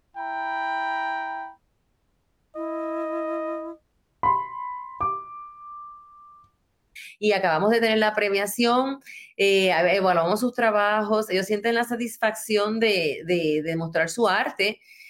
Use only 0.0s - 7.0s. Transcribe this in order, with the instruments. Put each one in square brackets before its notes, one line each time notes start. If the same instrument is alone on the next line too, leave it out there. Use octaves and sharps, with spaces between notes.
[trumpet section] E4 G5 A#5 B5
[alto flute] E4 [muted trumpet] D#5
[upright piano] B5 C6
D6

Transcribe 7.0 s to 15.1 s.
Y acabamos de tener la premiación, eh, evaluamos sus trabajos, ellos sienten la satisfacción de, de, de mostrar su arte